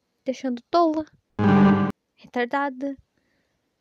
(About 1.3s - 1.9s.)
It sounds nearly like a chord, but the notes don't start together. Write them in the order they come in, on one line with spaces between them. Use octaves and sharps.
G#2 G3 D3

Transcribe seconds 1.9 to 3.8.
retardada.